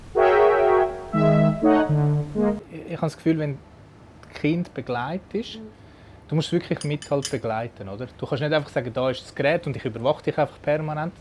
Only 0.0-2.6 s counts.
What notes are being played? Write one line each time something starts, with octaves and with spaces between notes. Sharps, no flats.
F#4 G#4 A#4 C#5 E5 G5
D#3 G#3 E5
A3 D#4 C#5 D#5 F#5
D3
G#3 A#3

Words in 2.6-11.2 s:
ich habe das Gefühl, wenn das Kind begleitet ist, du musst wirklich mit halt begleiten. Oder? Du kannst nicht einfach sagen, da ist das Gerät und ich überwache dich einfach permanent.